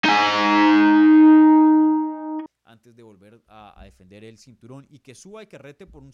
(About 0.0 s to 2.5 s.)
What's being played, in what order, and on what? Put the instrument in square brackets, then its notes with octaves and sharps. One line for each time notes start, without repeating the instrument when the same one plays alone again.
[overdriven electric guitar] D#4 G#5